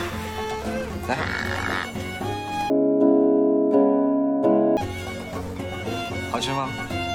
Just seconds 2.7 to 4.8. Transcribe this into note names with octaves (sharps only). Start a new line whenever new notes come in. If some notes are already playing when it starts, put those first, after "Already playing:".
Already playing: C#3 G#3 B3 E4
C#3 G#3 B3 E4
C#3 G#3 B3 E4
C#3 G#3 B3 E4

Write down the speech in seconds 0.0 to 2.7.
来，